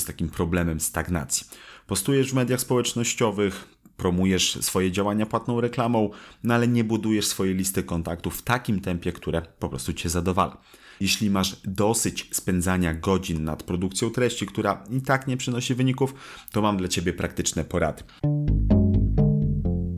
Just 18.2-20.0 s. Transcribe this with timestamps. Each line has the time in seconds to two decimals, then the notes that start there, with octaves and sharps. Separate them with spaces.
18.24 D3
18.48 G#1
18.70 F#2 G#3
18.94 G#1
19.18 D3 G#3
19.42 F1
19.65 F2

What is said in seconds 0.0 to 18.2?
z takim problemem stagnacji. Postujesz w mediach społecznościowych, promujesz swoje działania płatną reklamą, no ale nie budujesz swojej listy kontaktów w takim tempie, które po prostu cię zadowala. Jeśli masz dosyć spędzania godzin nad produkcją treści, która i tak nie przynosi wyników, to mam dla Ciebie praktyczne porady.